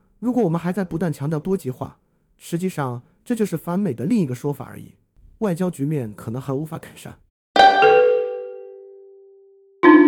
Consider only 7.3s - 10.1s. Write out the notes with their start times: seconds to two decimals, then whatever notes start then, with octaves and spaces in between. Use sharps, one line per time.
7.56 G4 G5
7.82 A4 B4
9.83 D4 D#4 F4